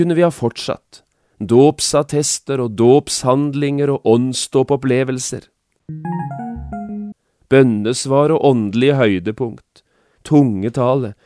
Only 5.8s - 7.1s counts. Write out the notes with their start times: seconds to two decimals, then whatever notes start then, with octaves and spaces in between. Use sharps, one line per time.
5.89 D#3
6.05 F3 G#5
6.12 A#5
6.19 C#3 G#5
6.31 F5
6.39 A#3 F#5
6.55 C#2
6.72 G#3 F5
6.89 G#3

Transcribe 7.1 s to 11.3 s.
bønnesvar og åndelige høydepunkt, tungetale,